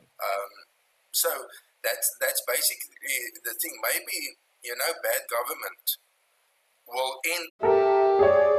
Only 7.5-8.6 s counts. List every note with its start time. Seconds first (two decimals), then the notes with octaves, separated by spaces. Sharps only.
7.63 G4 A4 A#4 E5
8.19 G#4 C#5 D5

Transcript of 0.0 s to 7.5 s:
Um, so that's that's basically the thing. Maybe you know, bad government will end